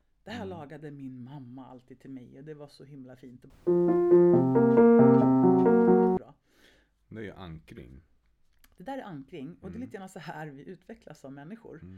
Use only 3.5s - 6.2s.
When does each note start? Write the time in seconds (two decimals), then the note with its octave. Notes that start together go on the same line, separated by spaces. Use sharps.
3.67 F3
3.88 F4
4.11 F3
4.33 C3
4.55 A#3
4.77 A#3
4.99 C3
5.21 C3
5.43 F#3
5.66 A#3
5.87 F#3